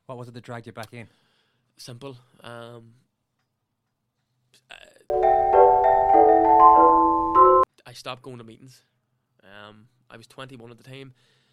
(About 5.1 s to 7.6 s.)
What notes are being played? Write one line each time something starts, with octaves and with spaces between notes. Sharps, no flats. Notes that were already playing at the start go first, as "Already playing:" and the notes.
Already playing: F#4 A4 D5 F#5
E5 G5
G4 B4 D5 F#5 A5
E5 G5
G5
E4 A4 D5 F#5
E5
F#5 A5
A5 C6
E4 B4 D5
F#4 C5 C6 E6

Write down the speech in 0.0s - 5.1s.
What was it that dragged you back in? Simple. Um, I,